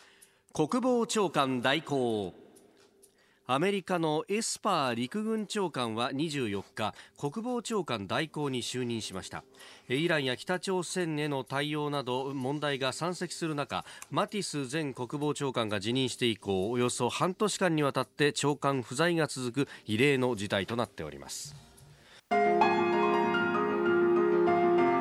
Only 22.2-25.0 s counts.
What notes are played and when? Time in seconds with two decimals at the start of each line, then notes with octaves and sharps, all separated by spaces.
22.31 G#3 F5
22.46 F3
22.61 A#2 G#5
22.77 A#2
22.93 G#3 A#5
23.03 C6
23.08 F3
23.14 A#5
23.23 A#2
23.34 F6
23.39 A#2
23.54 G#3 D#6
23.70 F3
23.86 A#2 F6
24.01 A#2
24.16 G#3 D#6
24.32 F3
24.46 A#2 F5
24.63 A#2
24.78 C3 F5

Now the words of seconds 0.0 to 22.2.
国防長官代行 アメリカのエスパー陸軍長官は24日国防長官代行に就任しました。イランや北朝鮮への対応など問題が山積する中マティス前国防長官が辞任して以降およそ半年間にわたって長官不在が続く異例の事態となっております。